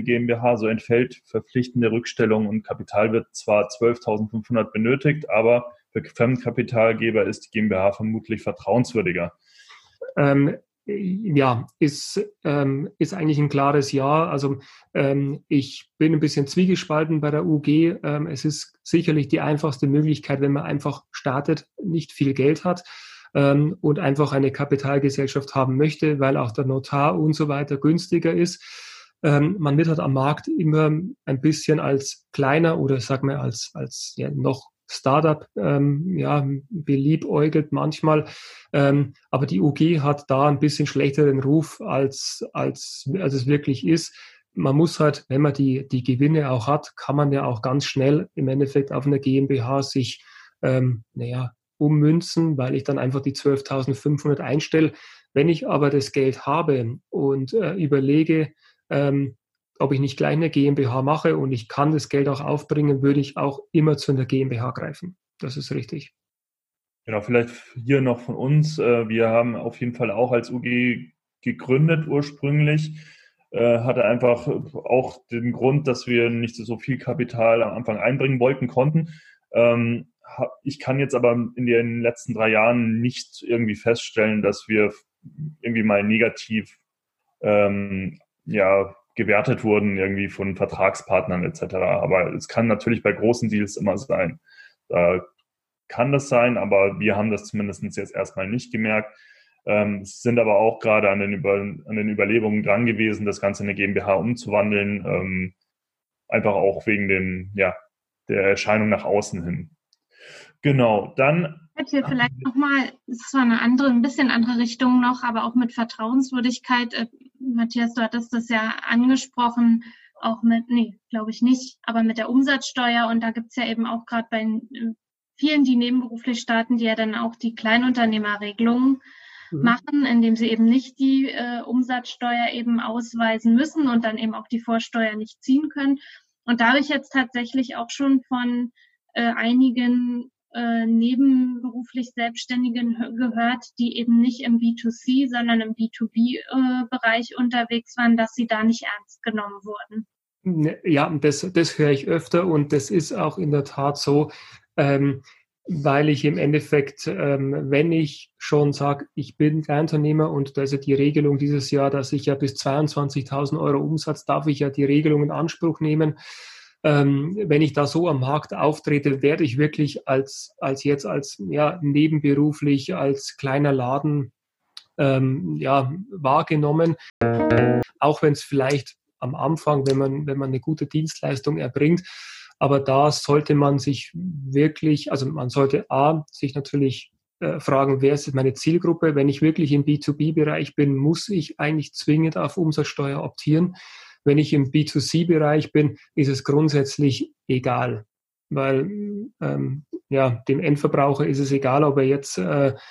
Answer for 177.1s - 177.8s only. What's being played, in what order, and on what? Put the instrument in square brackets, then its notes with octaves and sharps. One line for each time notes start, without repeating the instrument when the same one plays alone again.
[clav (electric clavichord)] A#2 [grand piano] A#3
[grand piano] D#4
[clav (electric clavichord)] A#2
[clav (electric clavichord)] B2 [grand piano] A#3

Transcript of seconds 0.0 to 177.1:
GmbH? So entfällt verpflichtende Rückstellung und Kapital wird zwar 12.500 benötigt, aber für Fremdkapitalgeber ist die GmbH vermutlich vertrauenswürdiger. Ähm, ja, ist, ähm, ist eigentlich ein klares Ja. Also ähm, ich bin ein bisschen zwiegespalten bei der UG. Ähm, es ist sicherlich die einfachste Möglichkeit, wenn man einfach startet, nicht viel Geld hat ähm, und einfach eine Kapitalgesellschaft haben möchte, weil auch der Notar und so weiter günstiger ist. Ähm, man wird halt am Markt immer ein bisschen als kleiner oder sag mal als, als ja, noch Startup ähm, ja, beliebäugelt manchmal. Ähm, aber die UG hat da ein bisschen schlechteren Ruf, als, als, als es wirklich ist. Man muss halt, wenn man die, die Gewinne auch hat, kann man ja auch ganz schnell im Endeffekt auf einer GmbH sich ähm, naja, ummünzen, weil ich dann einfach die 12.500 einstelle. Wenn ich aber das Geld habe und äh, überlege, ähm, ob ich nicht gleich eine GmbH mache und ich kann das Geld auch aufbringen, würde ich auch immer zu einer GmbH greifen. Das ist richtig. Genau, vielleicht hier noch von uns. Äh, wir haben auf jeden Fall auch als UG gegründet ursprünglich. Äh, hatte einfach auch den Grund, dass wir nicht so viel Kapital am Anfang einbringen wollten, konnten. Ich kann jetzt aber in den letzten drei Jahren nicht irgendwie feststellen, dass wir irgendwie mal negativ ähm, ja, gewertet wurden, irgendwie von Vertragspartnern etc. Aber es kann natürlich bei großen Deals immer sein. Da kann das sein, aber wir haben das zumindest jetzt erstmal nicht gemerkt. Ähm, sind aber auch gerade an den, an den Überlegungen dran gewesen, das Ganze in eine GmbH umzuwandeln. Ähm, einfach auch wegen dem, ja, der Erscheinung nach außen hin. Genau, dann. Ich hätte vielleicht nochmal, es ist zwar eine andere, ein bisschen andere Richtung noch, aber auch mit Vertrauenswürdigkeit. Äh, Matthias, du hattest das ja angesprochen, auch mit, nee, glaube ich nicht, aber mit der Umsatzsteuer. Und da gibt's ja eben auch gerade bei äh, vielen, die nebenberuflich starten, die ja dann auch die Kleinunternehmerregelungen mhm. machen, indem sie eben nicht die äh, Umsatzsteuer eben ausweisen müssen und dann eben auch die Vorsteuer nicht ziehen können. Und da habe ich jetzt tatsächlich auch schon von äh, einigen äh, nebenberuflich Selbstständigen gehört, die eben nicht im B2C, sondern im B2B-Bereich äh, unterwegs waren, dass sie da nicht ernst genommen wurden. Ne, ja, das, das höre ich öfter und das ist auch in der Tat so, ähm, weil ich im Endeffekt, ähm, wenn ich schon sage, ich bin Kleinunternehmer und da ist ja die Regelung dieses Jahr, dass ich ja bis 22.000 Euro Umsatz darf ich ja die Regelung in Anspruch nehmen ähm, wenn ich da so am Markt auftrete, werde ich wirklich als, als jetzt als ja, nebenberuflich, als kleiner Laden ähm, ja, wahrgenommen,